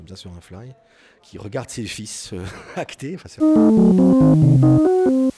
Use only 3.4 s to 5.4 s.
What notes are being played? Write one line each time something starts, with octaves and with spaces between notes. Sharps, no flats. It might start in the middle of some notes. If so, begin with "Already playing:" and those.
Already playing: D#4
A3
F#3
C4
D#3
C3
D#4
F#4
C4